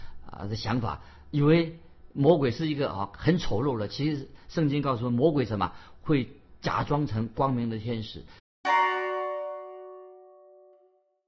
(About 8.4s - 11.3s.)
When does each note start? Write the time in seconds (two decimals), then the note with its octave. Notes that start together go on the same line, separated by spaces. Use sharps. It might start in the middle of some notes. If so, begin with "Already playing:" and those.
8.65 F#4 D5 A#5 C6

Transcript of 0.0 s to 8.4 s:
啊的想法，以为魔鬼是一个啊很丑陋的，其实圣经告诉我魔鬼什么会假装成光明的天使，